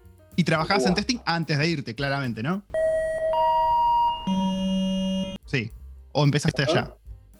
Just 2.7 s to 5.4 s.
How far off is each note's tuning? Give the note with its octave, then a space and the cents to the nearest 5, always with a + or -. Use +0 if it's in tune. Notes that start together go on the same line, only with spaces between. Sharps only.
D#5 +45
A#5 +25
F#3 +45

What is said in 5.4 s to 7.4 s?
Sí. ¿O empezaste allá?